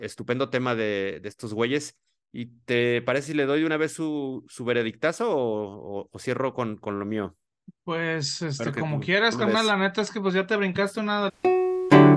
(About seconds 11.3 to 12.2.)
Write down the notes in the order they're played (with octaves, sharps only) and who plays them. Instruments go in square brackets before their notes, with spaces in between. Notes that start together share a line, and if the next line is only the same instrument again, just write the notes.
[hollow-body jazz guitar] F#4
D3 F#3 D4 E4 G4